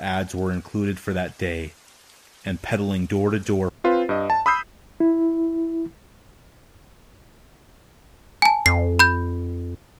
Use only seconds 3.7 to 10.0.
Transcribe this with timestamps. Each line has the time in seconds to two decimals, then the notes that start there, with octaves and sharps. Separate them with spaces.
3.84 C4 F4 B4 C5
4.09 G2 D#5
4.30 A5
4.46 B5 D#6 E6 G6 C7
5.00 E4
8.42 G#5 A5
8.66 F2 C7
8.99 B5 G6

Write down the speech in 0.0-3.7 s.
ads were included for that day, and pedaling door to door